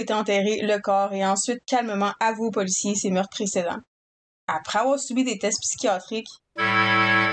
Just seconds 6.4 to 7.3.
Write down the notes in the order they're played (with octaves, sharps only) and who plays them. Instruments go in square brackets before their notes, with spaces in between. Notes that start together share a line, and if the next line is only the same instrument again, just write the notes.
[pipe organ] A2 G3 E4 A4 G#6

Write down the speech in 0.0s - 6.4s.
était enterré le corps et ensuite calmement avoué aux policiers ses meurtres précédents. Après avoir subi des tests psychiatriques,